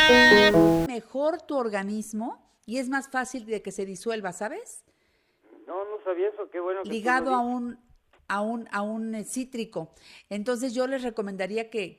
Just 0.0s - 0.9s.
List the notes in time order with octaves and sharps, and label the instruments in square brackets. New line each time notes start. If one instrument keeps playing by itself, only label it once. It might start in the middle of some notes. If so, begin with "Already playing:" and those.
Already playing: [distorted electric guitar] D#4
[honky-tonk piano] B3
G#3
E3